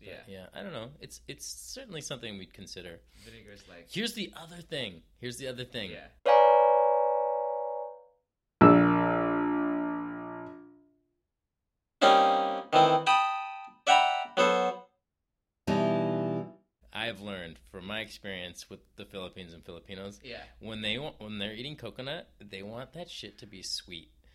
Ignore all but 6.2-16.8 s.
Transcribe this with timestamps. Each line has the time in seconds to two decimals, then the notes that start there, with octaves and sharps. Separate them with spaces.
6.26 B4 C#5 D5 F5 G#5 A#5
8.61 A#1 E6
12.02 G3 A#3 C4 C#4 D#4 F4
12.73 D#3 E3 C4
13.07 G5 A5 B5 D#6
13.87 D5 E5 F#5 G5 A#5 B5
14.37 F#3 B3 A4 C5
15.67 B2 E3 G3 D#4 E4